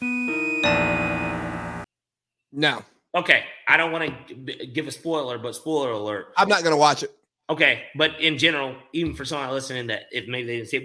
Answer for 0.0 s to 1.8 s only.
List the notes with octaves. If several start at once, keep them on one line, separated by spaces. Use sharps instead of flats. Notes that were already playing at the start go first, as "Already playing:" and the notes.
B3 D#7
D#4 E4 A#4
A#1 E2 D5 A5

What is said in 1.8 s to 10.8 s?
No. Okay, I don't want to give a spoiler, but spoiler alert. I'm not gonna watch it. Okay, but in general, even for someone listening that if maybe they didn't see it,